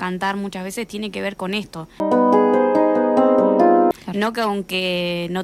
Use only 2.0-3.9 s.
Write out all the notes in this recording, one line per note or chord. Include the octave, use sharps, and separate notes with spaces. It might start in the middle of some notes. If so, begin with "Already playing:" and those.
Already playing: G3 D#4
B3
G#4
C5
D#4
B3
C4
G3
F4